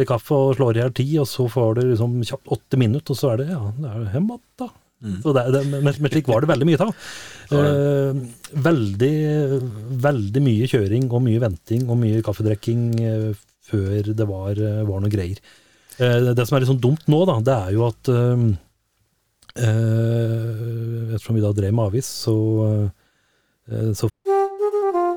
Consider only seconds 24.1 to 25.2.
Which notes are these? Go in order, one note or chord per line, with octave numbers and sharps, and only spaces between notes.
G4
G#4
G#4
G4
F4